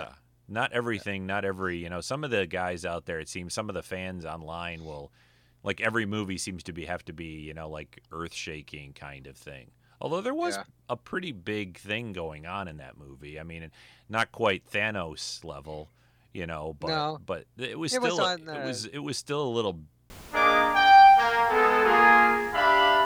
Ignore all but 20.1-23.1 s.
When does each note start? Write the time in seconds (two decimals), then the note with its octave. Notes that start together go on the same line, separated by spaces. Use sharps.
20.33 A#3 D4 G#4 A#4 D#5 D6
20.75 G5
21.18 A#3
21.50 G#3 B3 G#4 A4
21.85 A#3 F4 G#4
22.54 D4 G4 E5 F5 B5